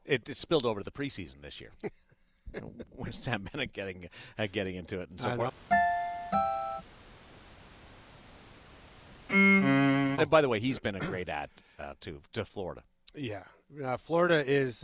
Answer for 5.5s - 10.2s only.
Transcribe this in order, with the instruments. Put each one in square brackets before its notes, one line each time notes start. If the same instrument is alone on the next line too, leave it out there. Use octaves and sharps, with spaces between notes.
[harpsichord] F5 A5
E5 G5
[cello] G3
C#3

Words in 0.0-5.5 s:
It, it spilled over to the preseason this year. where's Sam Bennett getting uh, getting into it and so forth.